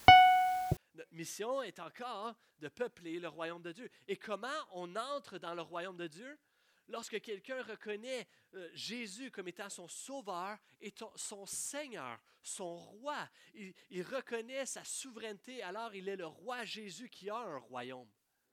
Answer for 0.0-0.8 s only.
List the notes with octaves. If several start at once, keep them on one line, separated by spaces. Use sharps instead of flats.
F#5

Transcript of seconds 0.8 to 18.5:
Notre mission est encore de peupler le royaume de Dieu. Et comment on entre dans le royaume de Dieu? Lorsque quelqu'un reconnaît euh, Jésus comme étant son sauveur et son Seigneur, son roi, il reconnaît sa souveraineté, alors il est le roi Jésus qui a un royaume.